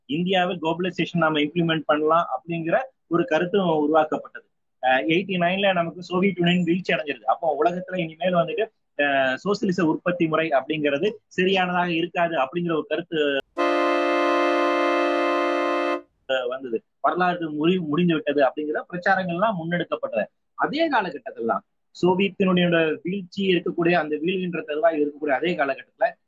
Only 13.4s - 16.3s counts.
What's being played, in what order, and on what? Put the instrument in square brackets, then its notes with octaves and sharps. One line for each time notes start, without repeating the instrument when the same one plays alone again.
[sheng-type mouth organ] D4 F4 C5 D#5 E5